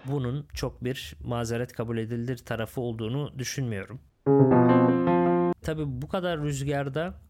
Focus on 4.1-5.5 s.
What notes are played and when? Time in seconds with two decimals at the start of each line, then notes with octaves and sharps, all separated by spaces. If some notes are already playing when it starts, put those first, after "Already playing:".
4.26 C#3
4.39 C3
4.51 B2 F3
4.69 C4
4.88 C4
5.07 F3
5.26 F3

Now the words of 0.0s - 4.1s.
Bunun çok bir mazeret kabul edilir tarafı olduğunu düşünmüyorum.